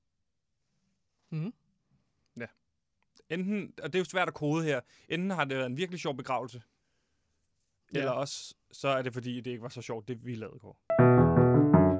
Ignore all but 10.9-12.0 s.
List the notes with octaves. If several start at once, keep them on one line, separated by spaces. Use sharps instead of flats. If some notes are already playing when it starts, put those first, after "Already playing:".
Already playing: E5
B2
E2
B2
D3
F#2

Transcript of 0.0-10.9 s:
Mm. Enten, og det er jo svært at kode her, enten har det været en virkelig sjov begravelse, Ja. eller også så er det fordi, det ikke var så sjovt, det vi lavede, Kåre.